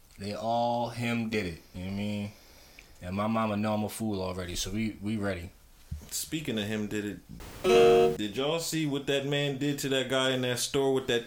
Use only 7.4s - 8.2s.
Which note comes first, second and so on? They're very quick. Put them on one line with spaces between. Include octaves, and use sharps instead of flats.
F#3 A#3 D#3